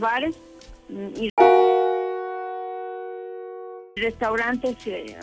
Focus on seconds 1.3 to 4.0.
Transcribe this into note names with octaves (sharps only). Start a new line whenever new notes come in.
F#4 A#4 F5 G#5